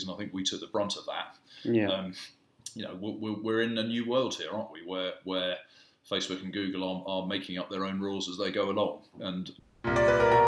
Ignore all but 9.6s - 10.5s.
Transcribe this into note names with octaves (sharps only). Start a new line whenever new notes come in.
C2 A#2
D5
B4
A#4
B2 A#4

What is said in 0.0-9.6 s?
And I think we took the brunt of that Yeah. um, you know, we're, we're in a new world here, aren't we? Where where Facebook and Google are, are making up their own rules as they go along, and